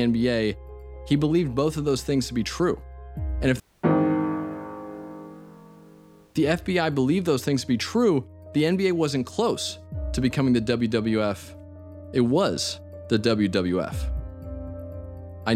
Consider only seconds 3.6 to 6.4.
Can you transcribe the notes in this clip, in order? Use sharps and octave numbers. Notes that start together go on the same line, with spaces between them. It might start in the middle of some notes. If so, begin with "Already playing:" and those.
E2 G#2 D#3 C4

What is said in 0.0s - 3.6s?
NBA, he believed both of those things to be true. And if